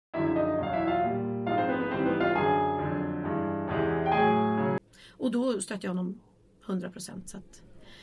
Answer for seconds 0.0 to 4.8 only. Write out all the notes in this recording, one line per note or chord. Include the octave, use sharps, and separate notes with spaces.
F#2 D3 F3 G#3 E4 E5
D#4 D#5
E2 B2 F#3 F5
E4 E5
F4 F5
A#2 G3
G#2 F3 G#3 F4 F5
C4 C5
B3 B4
B3 B4
G#2 E3 G3 C4 C5
B3 B4
F4 F5
F#2 D3 F#3 G#4 G#5
F2 D3 F#3
G2 E3 G#3
E2 C3 E3 G#3
G5
A2 F#3 G#4 G#5
C#3 F#3